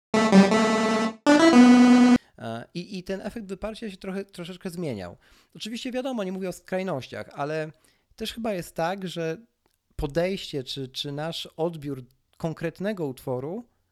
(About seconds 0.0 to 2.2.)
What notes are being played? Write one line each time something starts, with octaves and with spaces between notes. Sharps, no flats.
A3
G3
A3
D4
E4
B3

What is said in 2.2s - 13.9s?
E, I, I ten efekt wyparcia się trochę, troszeczkę zmieniał. Oczywiście wiadomo, nie mówię o skrajnościach, ale też chyba jest tak, że podejście czy, czy nasz odbiór konkretnego utworu